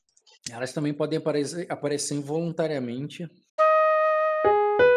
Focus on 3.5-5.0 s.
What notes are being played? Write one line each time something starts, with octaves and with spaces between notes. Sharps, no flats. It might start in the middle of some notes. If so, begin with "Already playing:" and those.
D#5
G#4
B4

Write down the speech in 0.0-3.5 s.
Elas também podem aparecer, aparecer involuntariamente